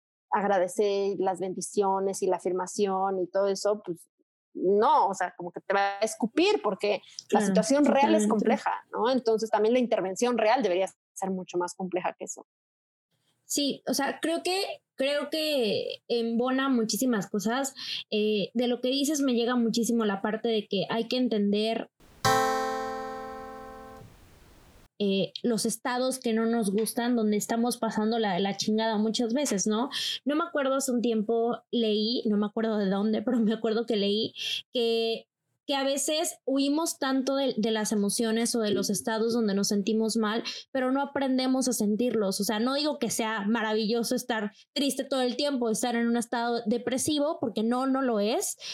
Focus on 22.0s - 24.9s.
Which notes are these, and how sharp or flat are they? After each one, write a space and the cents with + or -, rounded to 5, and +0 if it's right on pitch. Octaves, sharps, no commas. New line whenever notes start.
A3 +5 C4 +0 B5 +0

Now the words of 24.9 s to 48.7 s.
eh, los estados que no nos gustan, donde estamos pasando la, la, chingada muchas veces, ¿no? No me acuerdo, hace un tiempo leí, no me acuerdo de dónde, pero me acuerdo que leí que que a veces huimos tanto de, las emociones o de los estados donde nos sentimos mal, pero no aprendemos a sentirlos. O sea, no digo que sea maravilloso estar triste todo el tiempo, estar en un estado depresivo, porque no, no lo es,